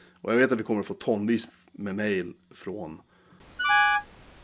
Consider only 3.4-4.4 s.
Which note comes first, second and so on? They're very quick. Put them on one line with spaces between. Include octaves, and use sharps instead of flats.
F#6 D6 G#5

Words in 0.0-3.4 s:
Och jag vet att vi kommer att få tonvis med mail från